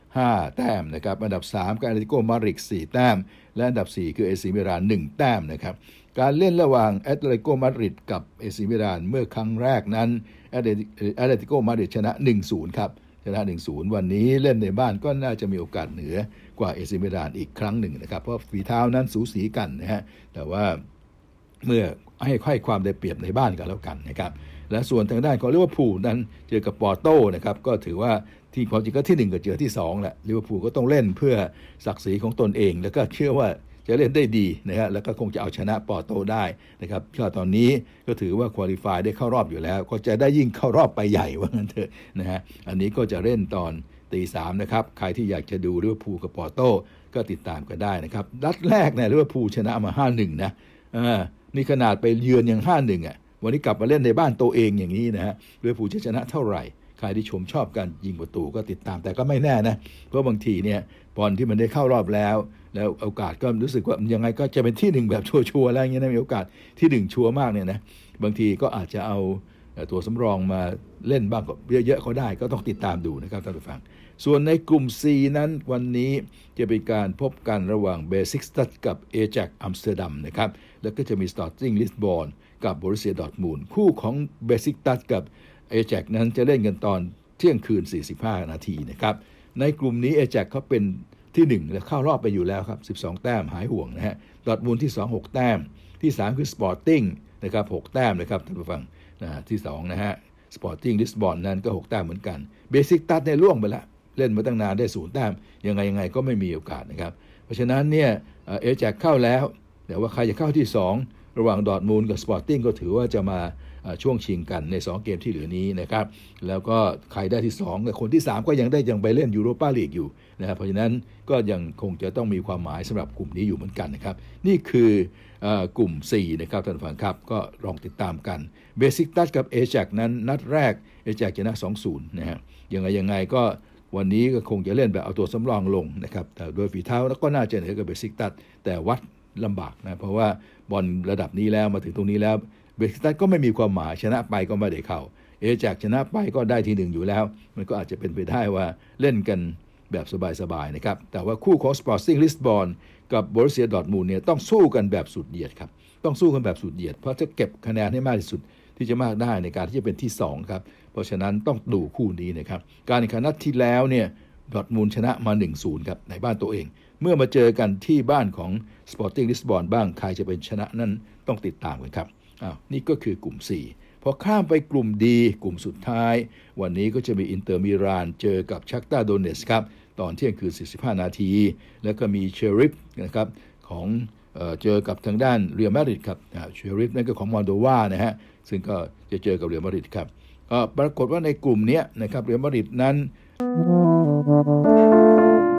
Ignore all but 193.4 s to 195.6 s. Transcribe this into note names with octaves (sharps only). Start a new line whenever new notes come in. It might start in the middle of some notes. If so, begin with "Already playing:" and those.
Already playing: B3
E3
F3
E3
D3
D3
D3
A3 D4
F4
F4